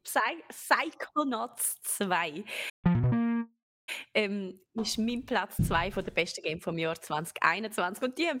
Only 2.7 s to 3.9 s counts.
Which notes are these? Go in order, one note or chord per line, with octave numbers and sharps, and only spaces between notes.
F3
A#2
B2
A#3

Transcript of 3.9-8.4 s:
ähm, ist mein Platz 2 von der besten Game vom Jahr 2021 und die haben